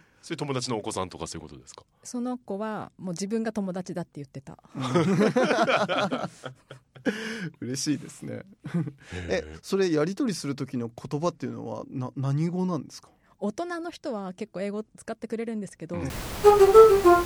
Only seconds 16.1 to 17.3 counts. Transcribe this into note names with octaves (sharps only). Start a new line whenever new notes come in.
G#4
G4
A4
G4
F4